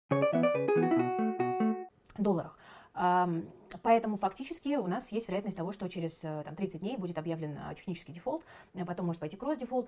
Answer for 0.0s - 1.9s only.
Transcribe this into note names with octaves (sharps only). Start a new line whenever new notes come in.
C#3 C#5
D5
E3 B3 E5
D5
C#3 B4
G#4
E3 B3
F#4
E4
B2 F#4
A3
B2 F#4
A3